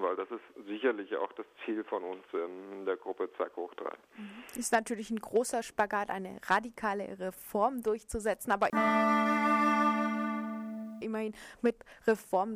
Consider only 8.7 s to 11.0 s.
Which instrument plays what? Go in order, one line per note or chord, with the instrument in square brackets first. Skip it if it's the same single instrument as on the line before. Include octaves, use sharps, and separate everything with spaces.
[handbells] A3 E5 [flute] D4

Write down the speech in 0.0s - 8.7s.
weil das ist sicherlich auch das Ziel von uns in der Gruppe Zack hoch drei. Mhm. Ist natürlich ein großer Spagat, eine radikale Reform durchzusetzen, aber